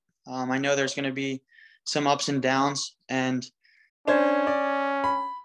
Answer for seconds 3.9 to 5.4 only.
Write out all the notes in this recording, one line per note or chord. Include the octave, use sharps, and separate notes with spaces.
C#4 D4 C5 G#6
D5
B5